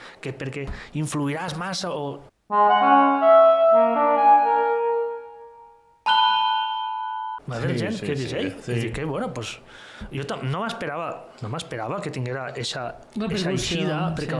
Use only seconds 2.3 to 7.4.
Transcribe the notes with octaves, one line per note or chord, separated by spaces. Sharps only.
G#3
F#5
C#4
E5
A#3
D4
G#5
A#4
A5 B5 F#6 G7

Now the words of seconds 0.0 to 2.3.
Que perquè influiràs massa o...